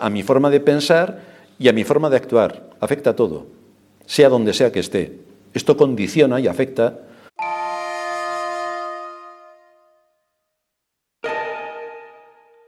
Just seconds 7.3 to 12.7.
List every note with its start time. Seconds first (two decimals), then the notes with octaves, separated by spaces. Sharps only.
7.39 F4 D#5 A5 D7
11.24 A#4 D#5 G#5 A5